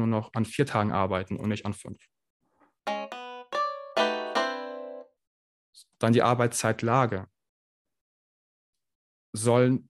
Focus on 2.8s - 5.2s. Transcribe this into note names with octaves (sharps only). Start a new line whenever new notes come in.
G#3 C#4
B3
C#5 D5
A3 D#4 F#4 G4 B4
C4 D4 E4 B4 C5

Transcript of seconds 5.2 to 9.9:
Dann die Arbeitszeitlage soll,